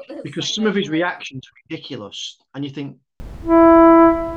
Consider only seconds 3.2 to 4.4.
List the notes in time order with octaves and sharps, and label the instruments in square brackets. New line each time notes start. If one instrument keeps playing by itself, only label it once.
[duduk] E4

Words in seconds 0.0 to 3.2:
because some of his reactions are ridiculous, and you think